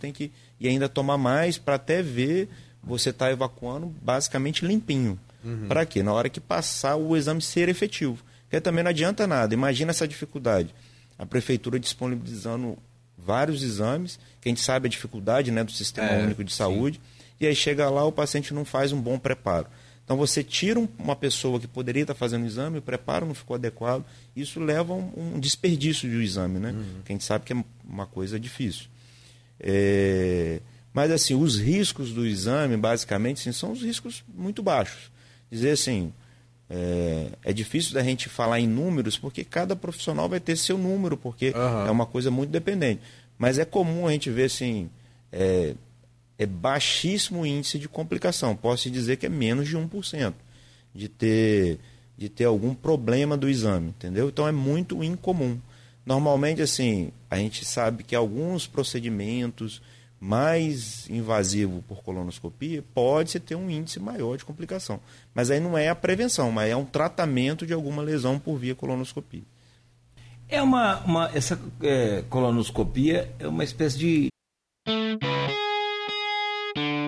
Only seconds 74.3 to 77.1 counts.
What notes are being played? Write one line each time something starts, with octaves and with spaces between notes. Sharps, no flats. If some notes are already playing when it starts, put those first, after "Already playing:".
A3
C#3 B4
G#4
G#4
D3